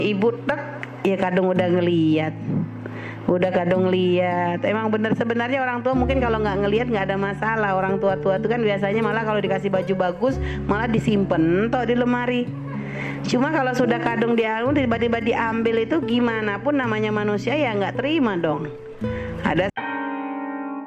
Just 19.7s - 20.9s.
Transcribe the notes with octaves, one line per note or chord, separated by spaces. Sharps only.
G#3 C#4 D4 A#4 G5